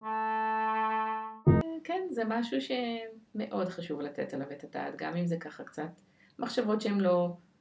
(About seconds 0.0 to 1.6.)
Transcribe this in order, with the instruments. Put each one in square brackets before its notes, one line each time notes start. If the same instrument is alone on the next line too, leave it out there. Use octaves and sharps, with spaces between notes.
[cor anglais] A3
[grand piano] F1 [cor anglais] D#4